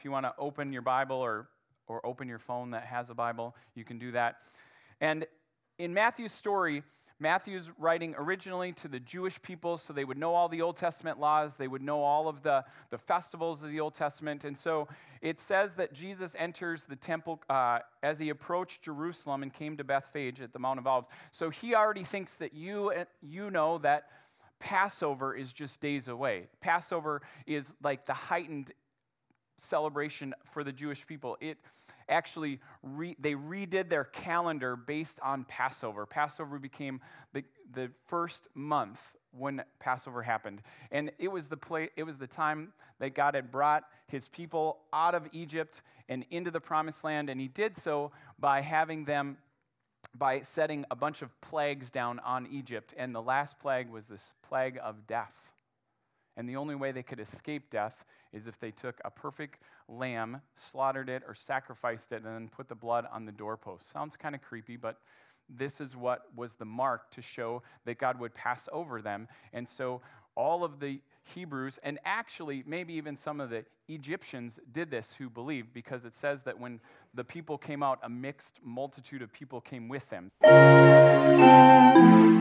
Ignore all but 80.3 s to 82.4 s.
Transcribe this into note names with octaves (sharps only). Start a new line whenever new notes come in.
C#3 C#4 F4 A#4 D#5
C4 G5 A5
F3 A3 E4